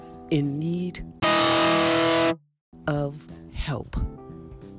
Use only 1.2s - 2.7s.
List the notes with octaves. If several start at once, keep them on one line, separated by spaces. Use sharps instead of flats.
E3 D#5